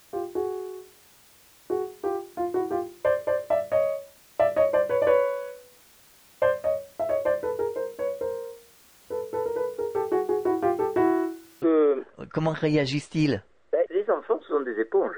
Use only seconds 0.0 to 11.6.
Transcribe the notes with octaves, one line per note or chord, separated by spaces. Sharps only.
F4 G4
F#4 G#4
F#4 G#4
F4 G4
F4
E4 F#4
F4 G4
C5 D5
C5 D5
D5 E5
C#5 D#5
D5 E5
C#5 D#5
C5 D5
B4 C#5
D5
B4 C#5
C5 D5
C#5 D#5
E5
C#5 D#5
C5 D5
A4 B4
G#4 A#4
A#4 C5
B4 C#5
A#4 C5
A4 B4
A4 B4
A#4
A4 B4
G#4 A#4
G4 A4
F#4 G#4
F#4 G#4
E4 F#4
F4 G4
G4 A4
E4 F#4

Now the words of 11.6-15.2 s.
que Comment réagissent-ils? Ben, les enfants, ce sont des éponges.